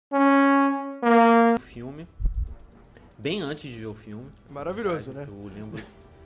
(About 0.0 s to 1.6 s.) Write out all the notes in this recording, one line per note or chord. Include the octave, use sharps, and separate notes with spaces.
C#4
A#3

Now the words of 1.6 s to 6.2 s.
filme. Bem antes de ver o filme. Maravilhoso, né? Eu lembro.